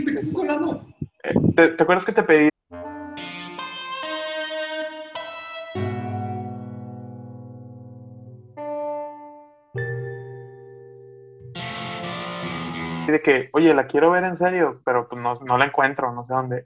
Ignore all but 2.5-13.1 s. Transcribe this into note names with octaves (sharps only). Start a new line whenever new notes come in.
F2
D4
F3
C5
D#4
E5
G#2 B2 F#4
D4
B2 G4 A#4 A6
F3 A3
F3 D5
E2 F3
E2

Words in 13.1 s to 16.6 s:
de que, oye, la quiero ver en serio, pero pues no, no la encuentro, no sé dónde?